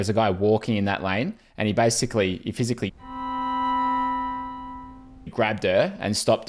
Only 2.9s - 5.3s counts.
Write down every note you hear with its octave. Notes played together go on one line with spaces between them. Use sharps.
C4 B5